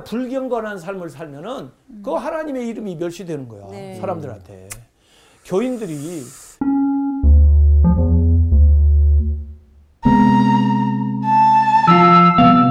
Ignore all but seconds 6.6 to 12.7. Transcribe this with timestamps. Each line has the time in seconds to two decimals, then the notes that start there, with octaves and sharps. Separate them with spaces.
6.61 C#4
7.23 D2
7.84 F3
7.97 E2
8.52 D2
10.05 C3 G#3 B3 A#5
11.25 A5
11.87 F3 F4 E6
12.38 C3 G3 B3 F5